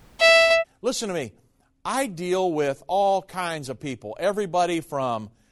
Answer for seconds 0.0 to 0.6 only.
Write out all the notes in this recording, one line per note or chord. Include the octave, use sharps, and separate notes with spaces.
E5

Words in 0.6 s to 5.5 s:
Listen to me. I deal with all kinds of people, everybody from